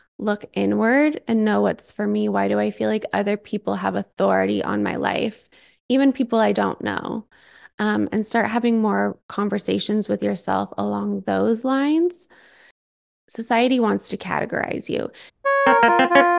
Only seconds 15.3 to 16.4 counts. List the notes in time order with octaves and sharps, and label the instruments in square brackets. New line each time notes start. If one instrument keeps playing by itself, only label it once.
[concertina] C#5
[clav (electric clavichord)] C4 [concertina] A#4
[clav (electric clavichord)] A#3
[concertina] F4
[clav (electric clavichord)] C4
[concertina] F4
[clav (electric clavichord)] C#4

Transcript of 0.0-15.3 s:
look inward and know what's for me? Why do I feel like other people have authority on my life? Even people I don't know, um, and start having more conversations with yourself along those lines. Society wants to categorize you.